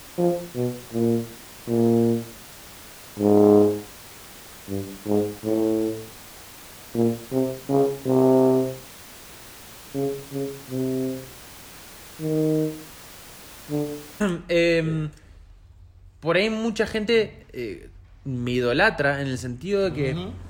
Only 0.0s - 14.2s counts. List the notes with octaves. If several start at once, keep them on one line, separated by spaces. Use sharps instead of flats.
F3
B2
A#2
A#2
G#2
G2
G#2
A2
A#2
C3
C#3
C3
C#3
C#3
C3
D#3
D3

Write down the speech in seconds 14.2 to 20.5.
em, por ahí mucha gente eh, me idolatra en el sentido de que